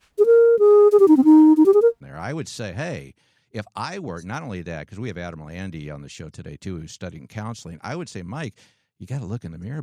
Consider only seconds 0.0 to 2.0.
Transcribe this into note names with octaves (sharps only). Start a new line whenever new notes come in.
G#4
A#4
G#4
G#4
G4
D#4
C4
D#4
D#4
G4
G#4
A#4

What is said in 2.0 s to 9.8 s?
there. I would say, hey, if I were not only that because we have Admiral Andy on the show today too, who's studying counseling. I would say, Mike. You got to look in the mirror,